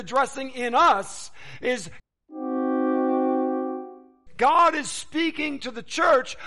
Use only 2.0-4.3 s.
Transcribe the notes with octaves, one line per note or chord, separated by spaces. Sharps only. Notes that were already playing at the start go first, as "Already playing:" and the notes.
C4 D#4 F#4 G4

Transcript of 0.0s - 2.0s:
addressing in us, is